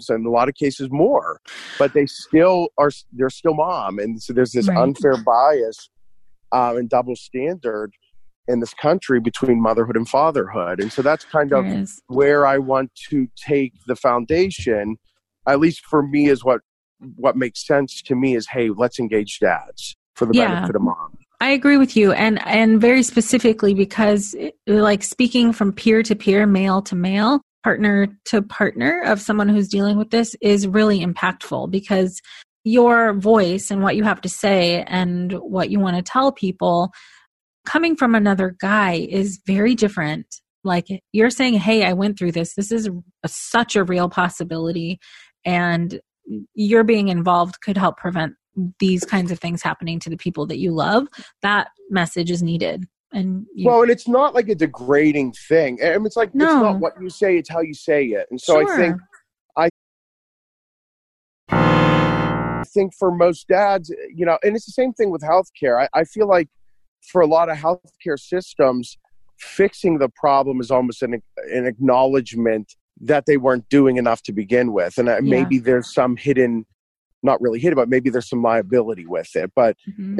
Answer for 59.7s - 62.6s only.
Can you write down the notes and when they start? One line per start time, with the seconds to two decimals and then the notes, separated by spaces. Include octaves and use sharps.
61.52 A#1 D#3 B3 C5